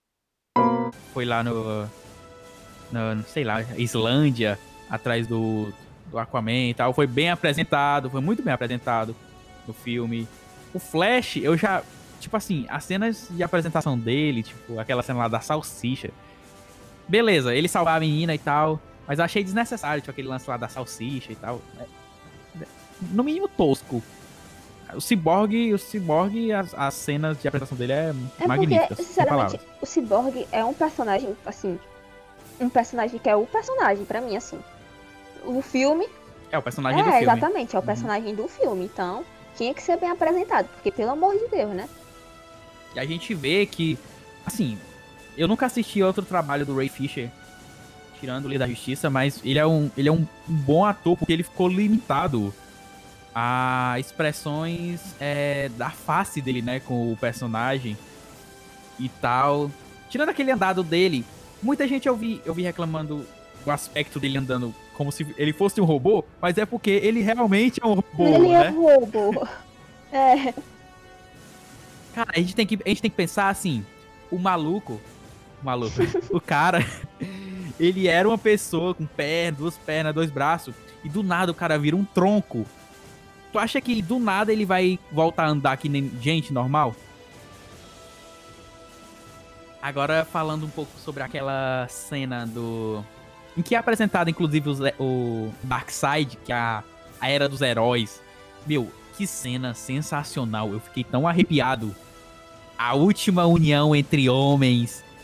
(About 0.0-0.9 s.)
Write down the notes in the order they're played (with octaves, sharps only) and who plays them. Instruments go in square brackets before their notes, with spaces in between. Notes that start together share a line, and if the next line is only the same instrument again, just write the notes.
[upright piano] B2 A#3 B5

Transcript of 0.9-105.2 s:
Foi lá no, no sei lá, Islândia, atrás do do Aquaman e tal, foi bem apresentado, foi muito bem apresentado no filme. O Flash, eu já tipo assim, as cenas de apresentação dele, tipo, aquela cena lá da salsicha. Beleza, ele salvar a menina e tal, mas eu achei desnecessário, tipo, aquele lance lá da salsicha e tal. É- no mínimo tosco. O Cyborg, o Cyborg, as, as cenas de apresentação dele é, É magníficas. porque, sinceramente, o Cyborg é um personagem, assim. Um personagem que é o personagem, pra mim, assim. O filme. É o personagem é, do filme. exatamente, é o Uhum. personagem do filme. Então, tinha que ser bem apresentado. Porque, pelo amor de Deus, né? E a gente vê que, assim, eu nunca assisti outro trabalho do Ray Fisher, tirando o Lei da Justiça, mas ele é um, ele é um, um bom ator porque ele ficou limitado a expressões é, da face dele, né, com o personagem e tal. Tirando aquele andado dele, muita gente eu vi, eu vi reclamando do aspecto dele andando como se ele fosse um robô, mas é porque ele realmente é um robô, ele né? é roubo. é. Cara, a gente tem que, a gente tem que pensar assim, o maluco, o maluco, o cara, ele era uma pessoa com perna, duas pernas, dois braços, e do nada o cara vira um tronco. Tu acha que do nada ele vai voltar a andar que nem gente normal? Agora falando um pouco sobre aquela cena do em que é apresentado inclusive os- o Darkseid, que é a, a era dos heróis. Meu, que cena sensacional. Eu fiquei tão arrepiado. A última união entre homens,